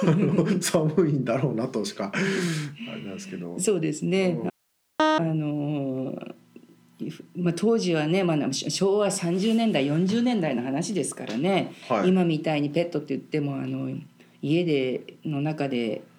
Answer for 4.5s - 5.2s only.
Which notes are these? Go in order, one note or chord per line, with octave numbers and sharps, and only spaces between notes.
D#4